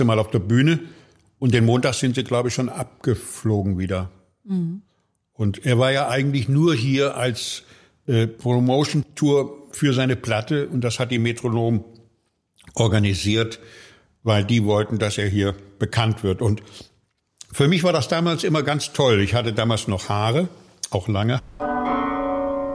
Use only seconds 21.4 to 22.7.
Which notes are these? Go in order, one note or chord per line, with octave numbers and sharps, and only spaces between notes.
D3 B3
F#2 C6 C#6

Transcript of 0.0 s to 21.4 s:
Mal auf der Bühne. Und den Montag sind sie, glaube ich, schon abgeflogen wieder. Mhm. Und er war ja eigentlich nur hier als äh, Promotion-Tour für seine Platte. Und das hat die Metronom organisiert, weil die wollten, dass er hier bekannt wird. Und für mich war das damals immer ganz toll. Ich hatte damals noch Haare, auch lange